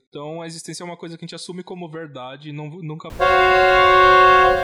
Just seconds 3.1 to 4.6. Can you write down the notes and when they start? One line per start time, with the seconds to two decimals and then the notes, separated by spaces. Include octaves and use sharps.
3.20 F#4 C5 C#5 F5